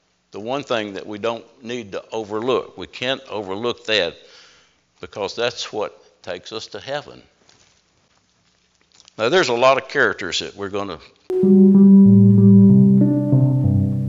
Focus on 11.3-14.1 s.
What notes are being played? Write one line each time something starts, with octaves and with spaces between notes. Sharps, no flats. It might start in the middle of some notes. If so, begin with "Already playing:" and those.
Already playing: F#4
G3
G3
A2
G3
C3
D4
C3
G2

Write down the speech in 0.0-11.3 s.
the one thing that we don't need to overlook. We can't overlook that because that's what takes us to heaven. Now, there's a lot of characters that we're going to